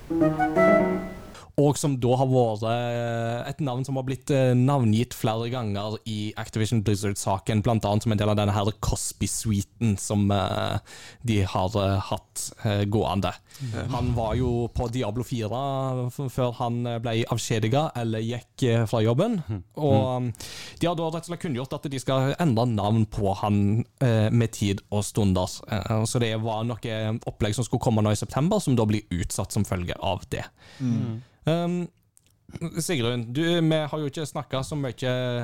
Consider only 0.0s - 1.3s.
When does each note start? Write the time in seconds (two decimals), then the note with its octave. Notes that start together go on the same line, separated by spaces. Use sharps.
0.10 E3
0.21 D#3 D#5
0.38 F#5
0.56 F#3 E5
0.68 G#3
0.80 F#3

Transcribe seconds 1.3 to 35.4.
og som da har vært eh, et navn som har blitt eh, navngitt flere ganger i Activision Blizzard-saken, annet som en del av denne her Cosby-suiten som eh, de har eh, hatt eh, gående. Han var jo på Diablo 4 før han eh, ble avskjediga eller gikk eh, fra jobben. Og um, de har da rett og slett kunngjort at de skal endre navn på han eh, med tid og stunder. Eh, så det var noe opplegg som skulle komme nå i september, som da blir utsatt som følge av det. Um, Sigrun, du, vi har jo ikke snakka så mye